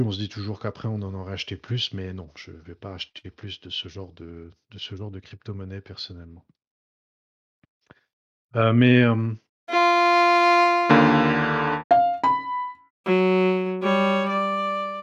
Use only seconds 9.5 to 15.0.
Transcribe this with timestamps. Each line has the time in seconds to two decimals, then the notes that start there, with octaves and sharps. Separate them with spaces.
9.70 F4
10.89 D#2 D3 A#3
11.91 F5
12.24 B5
13.05 F#3
13.82 G3 C#5
14.29 D5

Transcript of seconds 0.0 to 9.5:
On se dit toujours qu'après on en aurait acheté plus, mais non, je ne vais pas acheter plus de ce genre de, de crypto-monnaie personnellement. Euh, mais, euh,